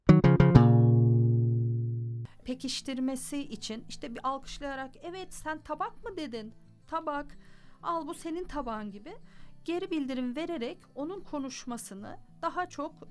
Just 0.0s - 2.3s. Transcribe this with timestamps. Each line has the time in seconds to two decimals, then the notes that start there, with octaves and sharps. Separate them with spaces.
0.09 D#3 F#3
0.24 C#3 F3
0.40 C#3 F3
0.55 A#2 C#3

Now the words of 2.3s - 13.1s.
pekiştirmesi için işte bir alkışlayarak evet sen tabak mı dedin? Tabak. Al bu senin tabağın. gibi geri bildirim vererek onun konuşmasını daha çok